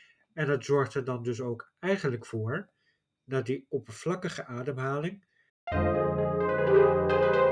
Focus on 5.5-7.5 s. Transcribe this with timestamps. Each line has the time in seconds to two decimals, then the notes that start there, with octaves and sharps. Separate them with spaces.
5.67 F5
5.72 F2 D3 F3 G#3 C5 D#5
5.95 G#4
6.18 G#4
6.40 C5
6.49 B4
6.58 G#4
6.67 G4 B4
6.75 G#4 C5
7.09 G#4 C5
7.23 B4
7.33 C5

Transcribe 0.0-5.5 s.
En dat zorgt er dan dus ook eigenlijk voor dat die oppervlakkige ademhaling